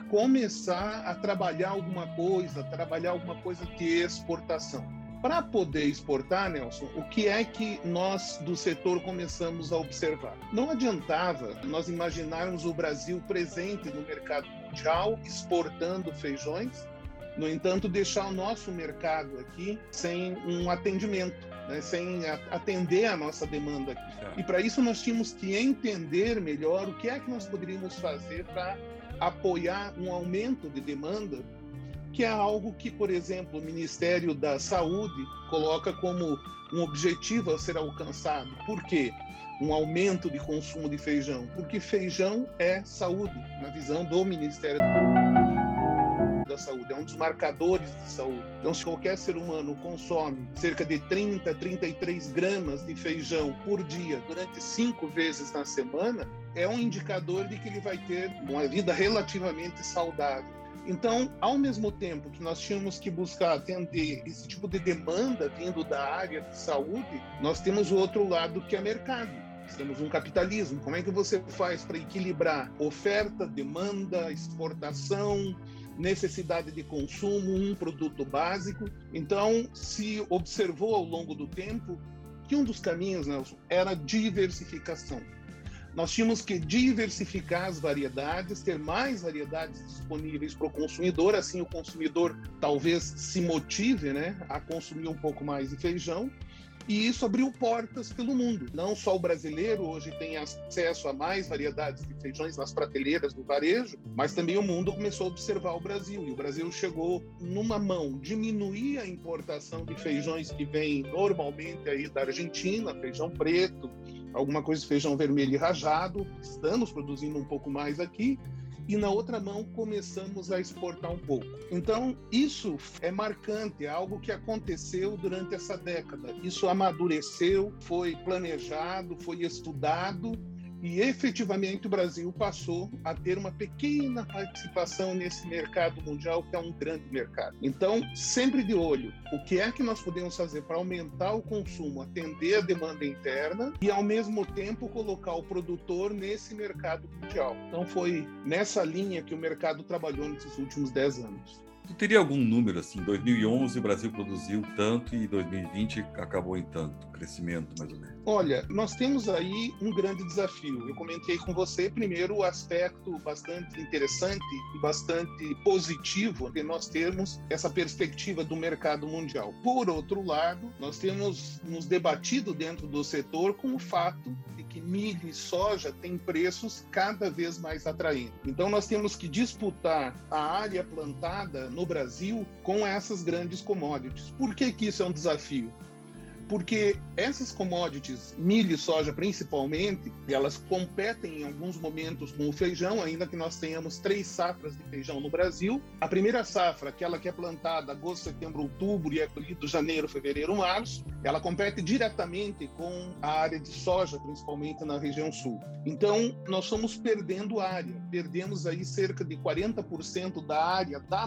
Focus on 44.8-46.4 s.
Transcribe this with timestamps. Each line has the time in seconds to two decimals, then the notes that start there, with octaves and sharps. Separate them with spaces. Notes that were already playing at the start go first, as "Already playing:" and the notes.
Already playing: B1 B2 F#3 E5
44.95 B2 F#3 E5
45.16 F#5
45.35 C#2 F#5
45.57 G#5
45.78 C3 D#3 A5
45.98 G#5
46.19 C#2 E5